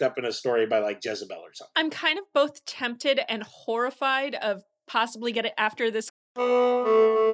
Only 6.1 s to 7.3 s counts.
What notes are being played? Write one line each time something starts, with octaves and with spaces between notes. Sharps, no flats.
B3
A3
A3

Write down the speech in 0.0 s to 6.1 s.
up in a story by like Jezebel or something. I'm kind of both tempted and horrified of possibly get it after this